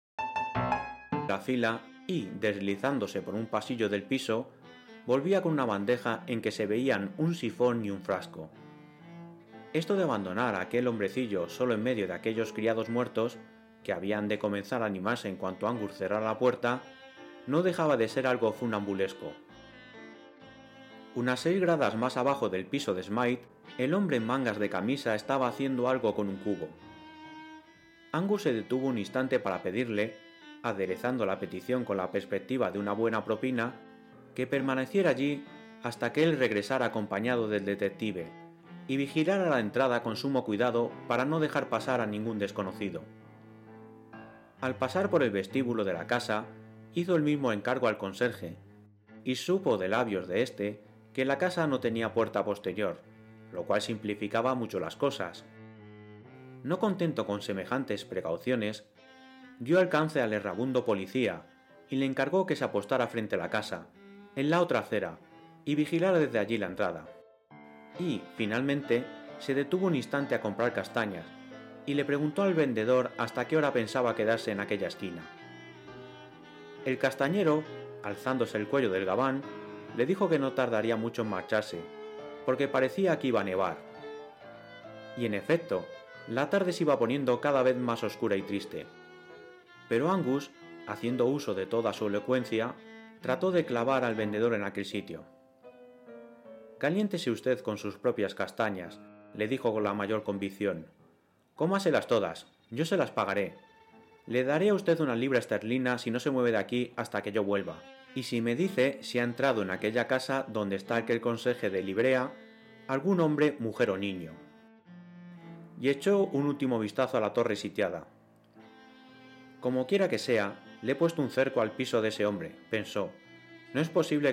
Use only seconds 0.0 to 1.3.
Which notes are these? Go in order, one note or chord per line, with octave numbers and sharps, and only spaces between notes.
A5
A5
B1
G#5
D3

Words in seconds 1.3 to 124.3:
la fila y, deslizándose por un pasillo del piso, volvía con una bandeja en que se veían un sifón y un frasco. Esto de abandonar a aquel hombrecillo solo en medio de aquellos criados muertos, que habían de comenzar a animarse en cuanto Angus cerrara la puerta, no dejaba de ser algo funambulesco. Unas seis gradas más abajo del piso de Smite, el hombre en mangas de camisa estaba haciendo algo con un cubo. Angus se detuvo un instante para pedirle, aderezando la petición con la perspectiva de una buena propina, que permaneciera allí hasta que él regresara acompañado del detective, y vigilara la entrada con sumo cuidado para no dejar pasar a ningún desconocido. Al pasar por el vestíbulo de la casa, hizo el mismo encargo al conserje, y supo de labios de éste que la casa no tenía puerta posterior, lo cual simplificaba mucho las cosas. No contento con semejantes precauciones, dio alcance al errabundo policía y le encargó que se apostara frente a la casa, en la otra acera, y vigilara desde allí la entrada. Y, finalmente, se detuvo un instante a comprar castañas, y le preguntó al vendedor hasta qué hora pensaba quedarse en aquella esquina. El castañero, alzándose el cuello del gabán, le dijo que no tardaría mucho en marcharse, porque parecía que iba a nevar. Y en efecto, la tarde se iba poniendo cada vez más oscura y triste. Pero Angus, haciendo uso de toda su elocuencia, trató de clavar al vendedor en aquel sitio. Caliéntese usted con sus propias castañas, le dijo con la mayor convicción. Cómaselas todas, yo se las pagaré. Le daré a usted una libra esterlina si no se mueve de aquí hasta que yo vuelva. Y si me dice si ha entrado en aquella casa donde está aquel conserje de Librea, algún hombre, mujer o niño. Y echó un último vistazo a la torre sitiada. Como quiera que sea, le he puesto un cerco al piso de ese hombre, pensó. No es posible